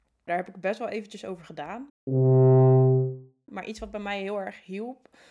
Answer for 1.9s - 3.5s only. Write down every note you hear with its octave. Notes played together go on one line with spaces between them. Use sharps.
C3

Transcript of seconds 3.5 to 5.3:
Maar iets wat bij mij heel erg hielp,